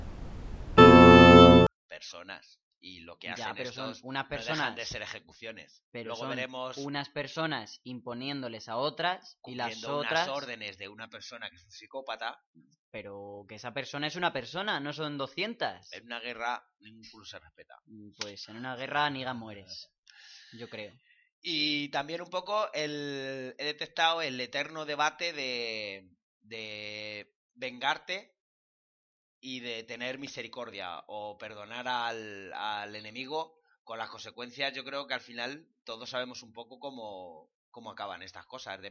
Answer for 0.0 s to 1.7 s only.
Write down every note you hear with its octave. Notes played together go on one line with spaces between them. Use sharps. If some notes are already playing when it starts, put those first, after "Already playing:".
F2 B2 A4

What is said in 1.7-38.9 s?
personas. Y lo que Ya, hacen pero son estos unas no dejan personas- de ser ejecuciones. Pero Luego son veremos unas personas imponiéndoles a otras y las otras... unas órdenes de una persona que es un psicópata. Pero que esa persona es una persona, no son 200. En una guerra ningún culo se respeta. Pues en una guerra ni mueres, yo creo. Y también un poco el, he detectado el eterno debate de, de vengarte y de tener misericordia o perdonar al, al enemigo con las consecuencias. Yo creo que al final todos sabemos un poco cómo, cómo acaban estas cosas de